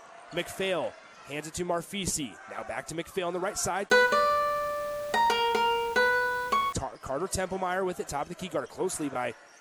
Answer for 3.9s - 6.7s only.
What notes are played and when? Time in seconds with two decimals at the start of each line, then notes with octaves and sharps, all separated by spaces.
3.91 B4
4.12 D5
5.14 A#5
5.30 A#4
5.55 A#4
5.96 B4
6.52 C#6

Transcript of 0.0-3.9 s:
McPhail hands it to Marfisi. Now back to McPhail on the right side.